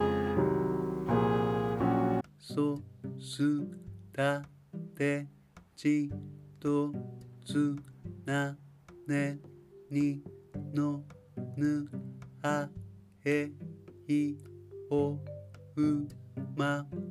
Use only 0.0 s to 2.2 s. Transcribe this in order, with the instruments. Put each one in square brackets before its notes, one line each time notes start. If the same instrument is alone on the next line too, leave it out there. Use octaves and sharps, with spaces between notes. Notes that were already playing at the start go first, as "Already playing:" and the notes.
Already playing: [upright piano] F2 C#3 F3 G#3 [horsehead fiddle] G#4
[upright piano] C2 C3 D#3 F#3
[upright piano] C2 A#2 F3 A#3 [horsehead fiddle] G#4
[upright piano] A#1 A#2 F#3 C#4 [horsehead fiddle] F#4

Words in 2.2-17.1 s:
そすたて。ちとつなねにのぬあえいおうま